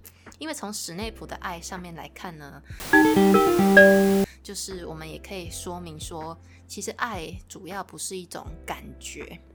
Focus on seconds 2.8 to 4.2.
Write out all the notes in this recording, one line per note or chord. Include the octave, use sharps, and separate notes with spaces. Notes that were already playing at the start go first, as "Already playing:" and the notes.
D#4 G4
A4
G3 G4
G4 A#4
F4
G3 G4
D5